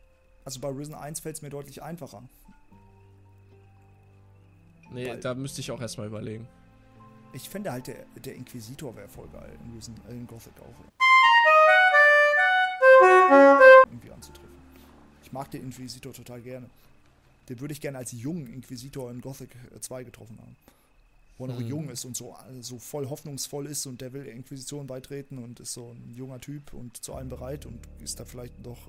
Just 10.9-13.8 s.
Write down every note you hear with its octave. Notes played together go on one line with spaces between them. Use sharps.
C6
A#5
D#5
F#5
D5
F#5
C5
F#4
C#4
C5